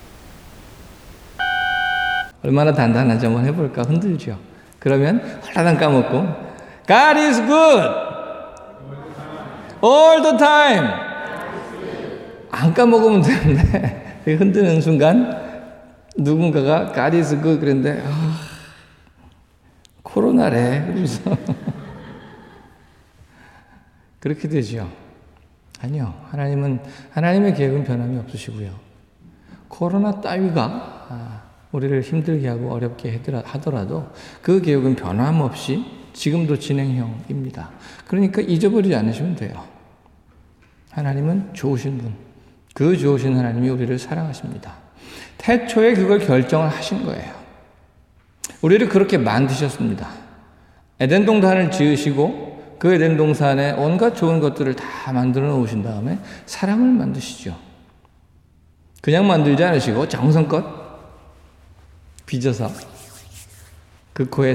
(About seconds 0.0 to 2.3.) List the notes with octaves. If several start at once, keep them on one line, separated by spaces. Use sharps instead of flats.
F#5 G5